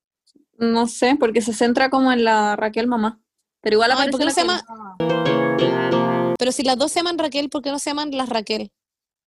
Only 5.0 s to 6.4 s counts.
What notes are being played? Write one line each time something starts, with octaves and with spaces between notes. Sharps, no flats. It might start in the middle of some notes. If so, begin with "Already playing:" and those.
Already playing: E3 A#3 A#4
C5
C#3 E3 A#3 C#5
C3 F3 A#3 A#4
C3 F3 A#3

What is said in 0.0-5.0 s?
No sé, porque se centra como en la Raquel mamá. Pero igual Ay, aparece ¿por qué no la se llama?